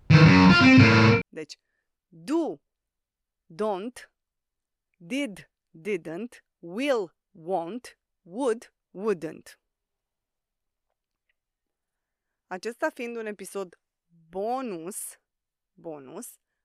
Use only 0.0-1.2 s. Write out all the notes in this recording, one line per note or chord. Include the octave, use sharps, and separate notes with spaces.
D#3 E3
F#2
F4
C4
A2 A#3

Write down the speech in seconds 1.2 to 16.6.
Deci, do, don't, did, didn't, will, won't, would, wouldn't. Acesta fiind un episod bonus, bonus,